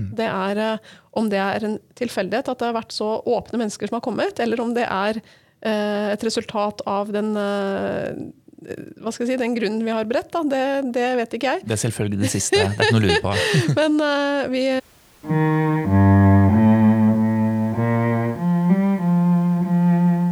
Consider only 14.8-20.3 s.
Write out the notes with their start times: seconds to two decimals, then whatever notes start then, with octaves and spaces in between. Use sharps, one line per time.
15.26 D#3
15.89 G2
16.51 A2
17.13 A2
17.76 A#2
18.38 F3
18.70 G3
19.01 F3
19.63 F3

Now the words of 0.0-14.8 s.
Det er, eh, om det er en tilfeldighet at det har vært så åpne mennesker som har kommet, eller om det er eh, et resultat av den, eh, hva skal jeg si, den grunnen vi har beredt, det, det, vet ikke jeg. Det er selvfølgelig det siste. Det er ikke noe å lure på. Men uh, vi,